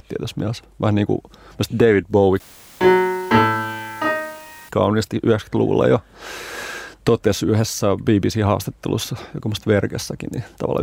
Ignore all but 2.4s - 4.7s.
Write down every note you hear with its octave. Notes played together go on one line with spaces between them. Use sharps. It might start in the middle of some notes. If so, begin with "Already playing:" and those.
F#3
A2
D#4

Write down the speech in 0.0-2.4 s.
tietysti mielessä. Vähän niin kuin David Bowie